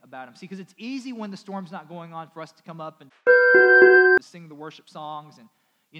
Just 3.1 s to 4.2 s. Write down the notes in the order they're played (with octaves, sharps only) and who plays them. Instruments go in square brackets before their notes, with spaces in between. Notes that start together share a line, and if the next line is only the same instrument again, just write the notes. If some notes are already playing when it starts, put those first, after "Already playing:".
[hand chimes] B4 [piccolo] G6
[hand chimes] F#4
F#4